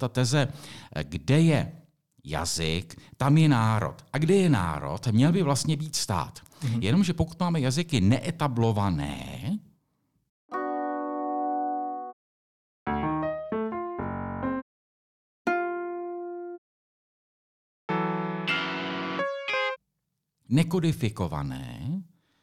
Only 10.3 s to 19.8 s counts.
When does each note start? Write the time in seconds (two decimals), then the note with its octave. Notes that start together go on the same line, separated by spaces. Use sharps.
10.51 B3 D4 F#4
12.87 D2
13.03 D#3
13.22 D#5
13.52 A3
13.72 F4
13.99 F#1
14.43 C4
15.47 F4
17.89 E3 F#3 A4
18.49 F#2 E3 F6 C7 E7
19.19 C#5
19.49 G#4 C5 D7